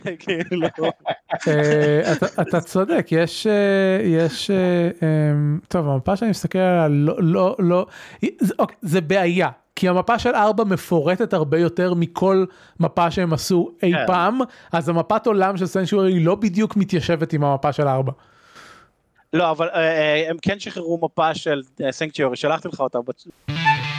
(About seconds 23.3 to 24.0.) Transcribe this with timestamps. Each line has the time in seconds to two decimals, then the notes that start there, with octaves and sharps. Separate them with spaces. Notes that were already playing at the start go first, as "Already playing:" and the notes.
23.49 D3
23.56 E3
23.65 D3 A5
23.76 B2
23.83 D3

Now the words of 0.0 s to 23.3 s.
כאילו, אה, אתה- אתה צודק, יש, אה, יש, אה, אמ, טוב, המפה שאני מסתכל עליה לא, לא, לא, זה- אוקיי, זה בעיה, כי המפה של 4 מפורטת הרבה יותר מכל מפה שהם עשו אי כן. פעם, אז המפת עולם של סנצ'וארי לא בדיוק מתיישבת עם המפה של 4. לא, אבל אה, אה, הם כן שחררו מפה של סנקצ'יורי, שלחתי לך אותה